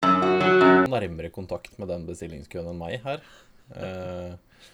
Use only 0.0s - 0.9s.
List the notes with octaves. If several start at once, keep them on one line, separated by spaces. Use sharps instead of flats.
F#2
F#4
F#3
F#2